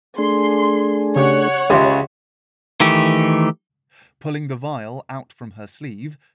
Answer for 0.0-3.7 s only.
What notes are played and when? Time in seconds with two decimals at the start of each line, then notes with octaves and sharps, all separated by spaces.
0.18 A3 D4 G#4 C6
1.16 C#3 G4 C#5 F#5
1.70 C#2 G4 E5
2.80 D#3 E3 A3 G4